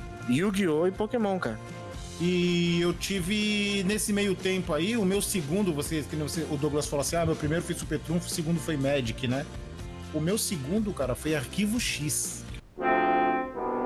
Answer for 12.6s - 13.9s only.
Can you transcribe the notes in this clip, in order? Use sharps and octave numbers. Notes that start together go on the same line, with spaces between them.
D2 C3 F3 C4
C2 B2 B3 D4